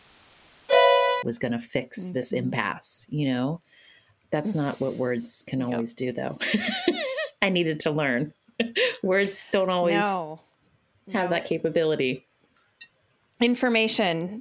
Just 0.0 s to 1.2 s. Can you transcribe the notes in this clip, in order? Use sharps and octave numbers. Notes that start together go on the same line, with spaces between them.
B4 C#5 E5 F5